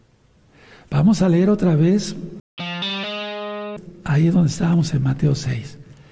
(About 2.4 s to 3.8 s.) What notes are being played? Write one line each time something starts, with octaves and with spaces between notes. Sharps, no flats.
F3
G3
G#3